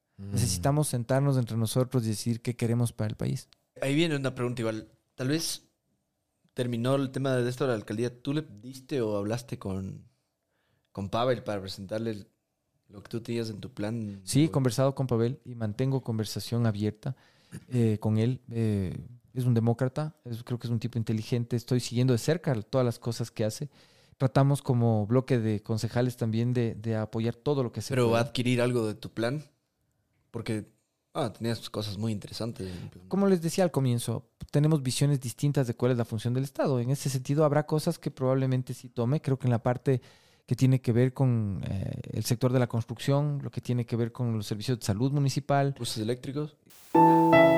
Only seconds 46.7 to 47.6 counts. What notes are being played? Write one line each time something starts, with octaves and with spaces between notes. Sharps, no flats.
E3 A5
C#3 E5